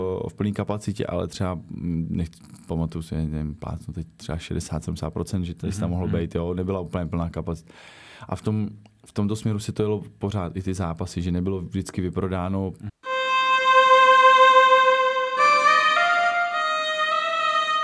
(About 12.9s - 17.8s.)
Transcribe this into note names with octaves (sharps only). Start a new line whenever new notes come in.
C5
D5
D#5
F5
D#5
E5
D#5